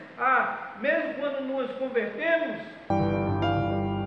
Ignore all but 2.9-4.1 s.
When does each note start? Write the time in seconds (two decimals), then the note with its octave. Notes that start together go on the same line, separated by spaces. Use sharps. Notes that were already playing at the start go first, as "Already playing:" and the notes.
Already playing: G2 E3 G3 G5
2.99 G1
3.13 G3
3.27 G2
3.42 E3 F5
3.57 G1
3.71 G3